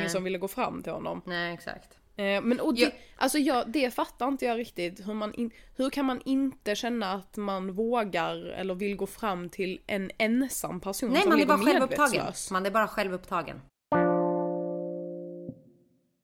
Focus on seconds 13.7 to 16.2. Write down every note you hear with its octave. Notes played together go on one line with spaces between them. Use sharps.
F3 D4